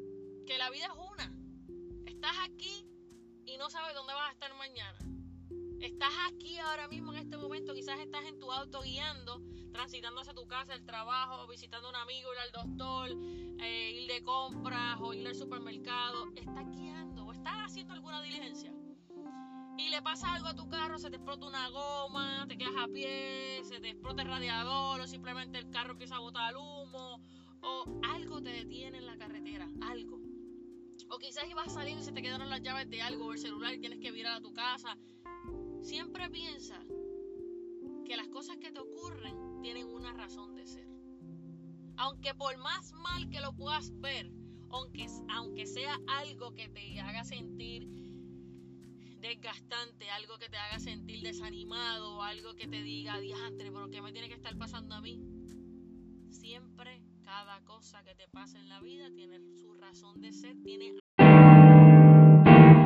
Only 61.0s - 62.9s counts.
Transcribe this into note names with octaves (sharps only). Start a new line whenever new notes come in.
D#3 G3 A3 B3 D4 G4
D#3 E3 A3 A#3 G4